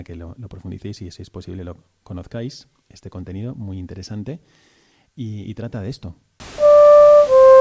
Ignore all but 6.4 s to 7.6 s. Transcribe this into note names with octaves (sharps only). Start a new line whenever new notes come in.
D5
C5